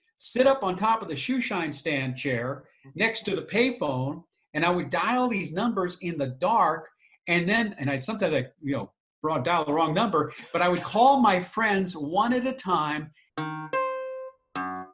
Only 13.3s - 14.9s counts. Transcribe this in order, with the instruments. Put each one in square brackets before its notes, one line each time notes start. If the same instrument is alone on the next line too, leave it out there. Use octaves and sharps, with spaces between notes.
[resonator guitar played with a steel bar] D#3
C5
F#2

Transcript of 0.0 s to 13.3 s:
sit up on top of the shoe shine stand chair next to the payphone, and I would dial these numbers in the dark. And then, and I'd sometimes I, you know, dial the wrong number, but I would call my friends one at a time